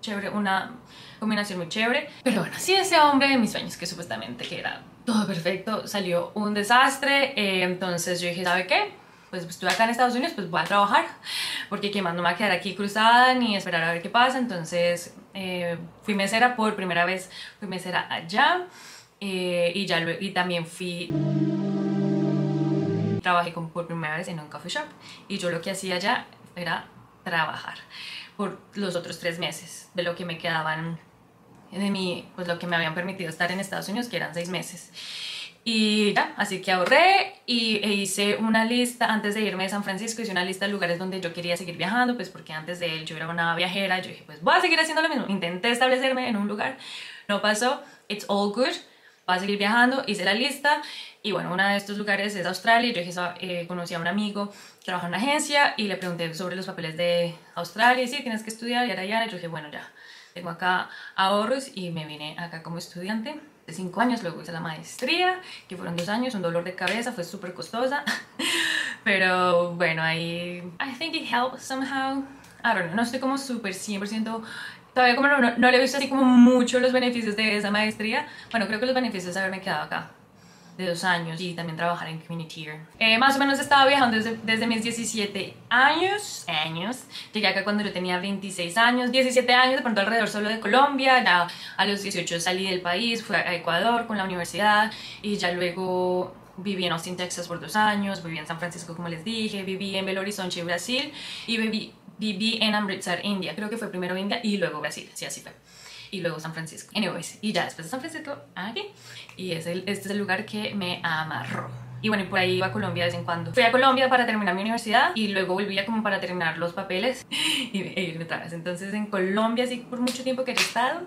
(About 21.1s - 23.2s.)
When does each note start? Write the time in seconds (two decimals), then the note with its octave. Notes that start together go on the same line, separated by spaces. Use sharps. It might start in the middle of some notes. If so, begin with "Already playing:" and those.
Already playing: D3 G3 D#4 E4
21.27 E4
21.57 G4
22.17 G4
22.78 A2 E3 G#3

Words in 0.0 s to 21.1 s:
chévere, una combinación muy chévere. Pero bueno, sí, ese hombre de mis sueños, que supuestamente que era todo perfecto, salió un desastre, eh, entonces yo dije, ¿sabe qué? Pues estuve acá en Estados Unidos, pues voy a trabajar, porque que más no me va a quedar aquí cruzada ni esperar a ver qué pasa. Entonces eh, fui mesera por primera vez, fui mesera allá. Eh, y, ya, y también fui,